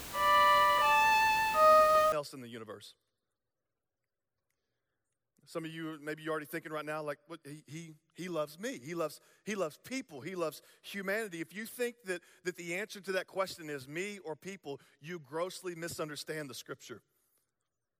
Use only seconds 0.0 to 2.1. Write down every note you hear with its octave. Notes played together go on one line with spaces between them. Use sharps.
D5 B5
A5
D#5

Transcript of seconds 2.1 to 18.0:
else in the universe? Some of you, maybe you're already thinking right now, like, what, he, he, he loves me. He loves, he loves people. He loves humanity. If you think that, that the answer to that question is me or people, you grossly misunderstand the scripture.